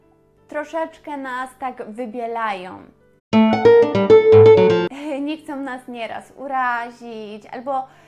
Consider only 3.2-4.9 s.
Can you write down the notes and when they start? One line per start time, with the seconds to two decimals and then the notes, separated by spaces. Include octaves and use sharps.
3.33 A3
3.53 F#5
3.65 A#4
3.82 D4
3.95 G3
4.10 A4
4.32 G#2
4.46 A4
4.57 F#3
4.70 F3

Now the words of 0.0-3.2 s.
troszeczkę nas tak wybielają.